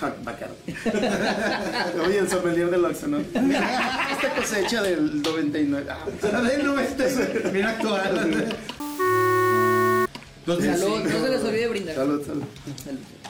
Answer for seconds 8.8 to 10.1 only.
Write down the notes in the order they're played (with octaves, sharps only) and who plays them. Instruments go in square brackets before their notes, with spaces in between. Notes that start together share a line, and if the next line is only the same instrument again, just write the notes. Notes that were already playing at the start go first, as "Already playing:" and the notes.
Already playing: [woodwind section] D4
A2 F#4
A3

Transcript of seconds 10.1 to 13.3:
Entonces, Salud, sí. no se les olvide brindar. salud, salud. Salud.